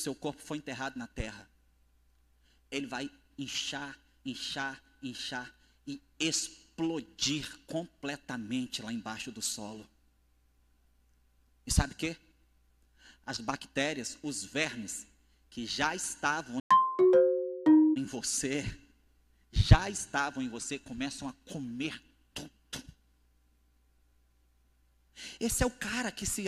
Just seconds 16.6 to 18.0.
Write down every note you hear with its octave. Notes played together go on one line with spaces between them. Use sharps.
C6
F#4
C5
D#4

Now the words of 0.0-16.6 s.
o seu corpo foi enterrado na terra, ele vai inchar, inchar, inchar e explodir completamente lá embaixo do solo. E sabe o que? As bactérias, os vermes que já estavam